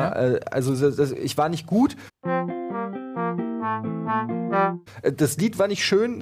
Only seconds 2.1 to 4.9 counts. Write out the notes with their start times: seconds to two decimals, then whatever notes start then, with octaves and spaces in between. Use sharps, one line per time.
2.25 F3 C4
2.48 C4 F4
2.70 G3 A#3
2.93 C4 G4
3.16 F3 A#3
3.38 A#3 E4 G4
3.61 A2 A3
3.84 E3 A3 C4
4.06 A#2 A3
4.29 F3 A#3 F4
4.51 F3 G3